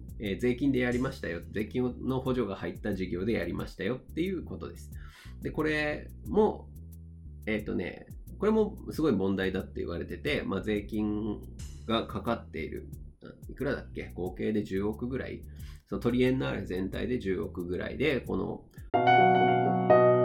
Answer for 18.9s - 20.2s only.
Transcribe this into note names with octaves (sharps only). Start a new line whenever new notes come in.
B2 F5
F#5
F#3 F5
F#5
B2
F5
F#3
B2 D#5